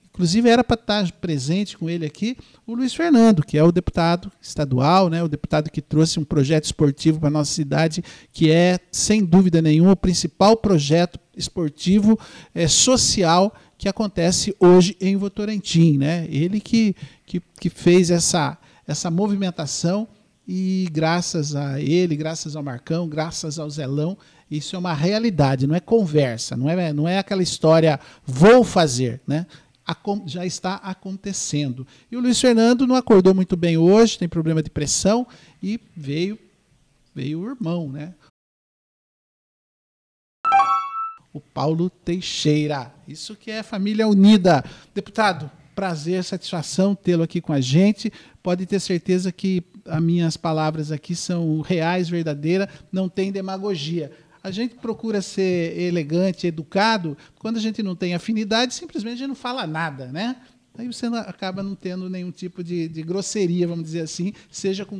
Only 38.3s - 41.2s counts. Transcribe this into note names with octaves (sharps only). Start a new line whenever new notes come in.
E6
G5
C#6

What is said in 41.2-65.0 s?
O Paulo Teixeira. Isso que é família unida. Deputado, prazer, satisfação tê-lo aqui com a gente. Pode ter certeza que as minhas palavras aqui são reais, verdadeiras, não tem demagogia. A gente procura ser elegante, educado, quando a gente não tem afinidade, simplesmente a gente não fala nada, né? Aí você acaba não tendo nenhum tipo de, de, grosseria, vamos dizer assim, seja com